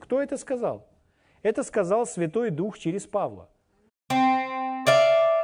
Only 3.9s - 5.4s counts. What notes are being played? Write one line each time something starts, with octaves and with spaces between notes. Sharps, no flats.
C4
D5 E5 F5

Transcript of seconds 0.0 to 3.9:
Кто это сказал? Это сказал Святой Дух через Павла.